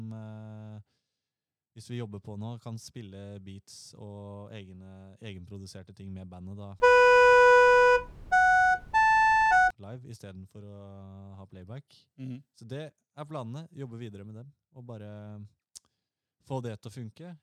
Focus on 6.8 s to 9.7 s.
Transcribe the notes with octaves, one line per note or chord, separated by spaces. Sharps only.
B4
F#5
A5
F#5